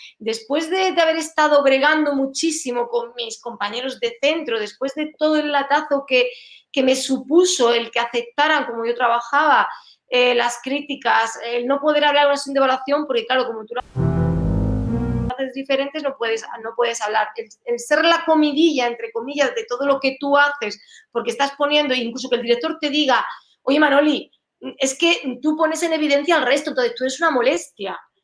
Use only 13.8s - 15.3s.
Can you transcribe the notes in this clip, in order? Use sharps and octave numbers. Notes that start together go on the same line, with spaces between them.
F1 C3 E3
G#1
B1 F#2 B2 A#3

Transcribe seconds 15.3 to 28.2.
haces diferentes, no puedes, no puedes hablar. El, ser la comidilla, entre comillas, de todo lo que tú haces, porque estás poniendo, incluso que el director te diga, oye Manoli, es que tú pones en evidencia al resto, entonces tú eres una molestia,